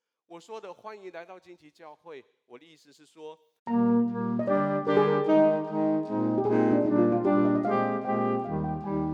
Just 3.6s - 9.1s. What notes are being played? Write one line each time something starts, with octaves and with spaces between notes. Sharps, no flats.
A#2 G3 A#3 A#5
A#2 G3 A#3
D#5
D3 G3 D4 G4 D5
D3 G3 D4 G4 A#4
G#4
A#4
D#3 G#3 D#4
D#3 G#3 D#4
A#2 G#3 C4 D#4
G4
A#2 G#3 C4 D#4 G#4
D4
A#2 G3 D4 D#4
F4
F4
A#2 G3 D4 G4
D#5
D#5
A#2 G#3 C4 G4 F5
A#2 G#3 C4 G4 G5
D#2 D#3 G3 F5
G5
D#2 D#3 G3 G#5